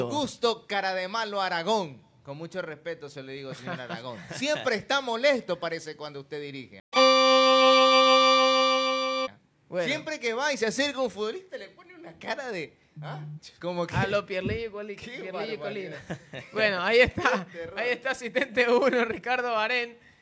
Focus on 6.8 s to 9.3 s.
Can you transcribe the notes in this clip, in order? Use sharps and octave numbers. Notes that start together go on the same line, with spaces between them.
C4 D6